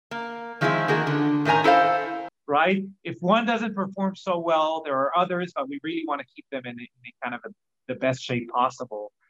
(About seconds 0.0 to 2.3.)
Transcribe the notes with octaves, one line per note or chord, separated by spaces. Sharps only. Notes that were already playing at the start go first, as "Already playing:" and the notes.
A#3
D#3 F3 G#3 C4 E4 G#4
D#3 A#3 F#4 G#4
D3
A2 D#3 A#4 G#5 A#5
E4 A4 C5 F5